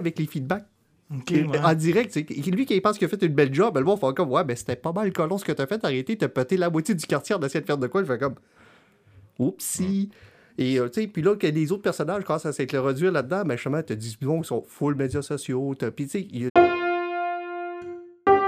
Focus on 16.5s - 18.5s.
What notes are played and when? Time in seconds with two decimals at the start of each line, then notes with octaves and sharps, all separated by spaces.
16.56 F4
18.27 G4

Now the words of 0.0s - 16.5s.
avec les feedbacks ouais. en direct. Lui qui pense qu'il a fait une belle job, ben, le monde fait comme, ouais, ben c'était pas mal colon ce que t'as fait, arrêté, t'as pété la moitié du quartier en essayant de faire de quoi, il fait comme, oupsie. Et, euh, tu sais, puis là, que les autres personnages commencent à s'introduire là-dedans, ben, justement, t'as du monde qui sont full médias sociaux, puis tu sais, il y a